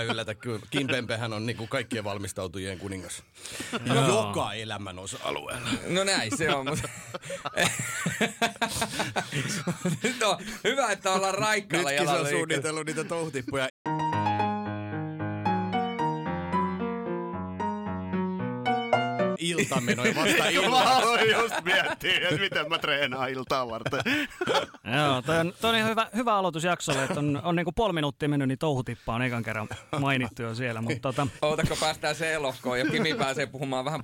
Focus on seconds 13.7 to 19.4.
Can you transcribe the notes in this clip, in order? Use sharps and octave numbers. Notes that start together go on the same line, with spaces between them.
D#3 A#5
A#5
G#2 A#5
G#5
G#3 G#5
G#2
D#3
G#2
F#3 G#5
A#3 F#5
D#3 A#5
F2
F#3 B5
A#3
F3
F#2
G#3 A#5
F#2
F#3
B2
A#3 F#5
B2 F5
F#3 D5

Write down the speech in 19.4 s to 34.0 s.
iltamenoja vasta mä illalla. aloin just miettiä, että miten mä treenaan iltaa varten. Joo, toi on, toi on ihan hyvä, hyvä aloitus jaksolle, että on, on niinku puoli minuuttia mennyt, niin touhutippa on ekan kerran mainittu jo siellä. Mutta tota, Ootako päästään C-lohkoon ja Kimi pääsee puhumaan vähän